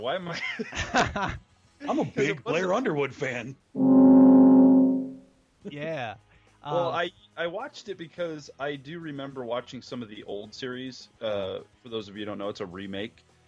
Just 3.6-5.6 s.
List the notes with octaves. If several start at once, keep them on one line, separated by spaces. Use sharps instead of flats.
C#3 F#3 G#3 C4